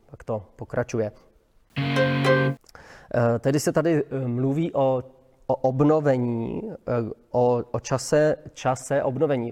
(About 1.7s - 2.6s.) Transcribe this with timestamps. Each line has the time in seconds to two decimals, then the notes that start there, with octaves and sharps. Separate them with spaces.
1.78 C#3 A#3
1.96 C5
2.24 G4 C5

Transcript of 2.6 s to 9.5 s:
Eh, tedy se tady eh, mluví o o obnovení, eh, o, o čase, čase obnovení.